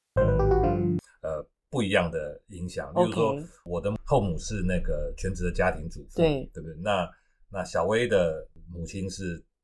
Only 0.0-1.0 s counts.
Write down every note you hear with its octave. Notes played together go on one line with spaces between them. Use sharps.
A1 G#2 D#3 F#3 C5
B4
G4
F#4
G2 D3 F3 F4